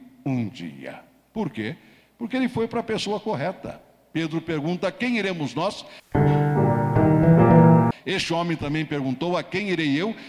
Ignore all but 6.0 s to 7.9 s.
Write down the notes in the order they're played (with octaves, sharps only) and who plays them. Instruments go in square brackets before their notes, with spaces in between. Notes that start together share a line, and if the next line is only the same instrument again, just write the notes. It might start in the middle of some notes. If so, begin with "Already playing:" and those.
[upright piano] C2 [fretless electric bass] D3
[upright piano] A#2 G3 A#3
[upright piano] C2 [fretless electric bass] D#3
[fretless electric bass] E3
[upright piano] A#2 G3 A#3 [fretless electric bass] F3
[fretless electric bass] E3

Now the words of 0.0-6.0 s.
um dia. Por quê? Porque ele foi para a pessoa correta. Pedro pergunta: a quem iremos nós?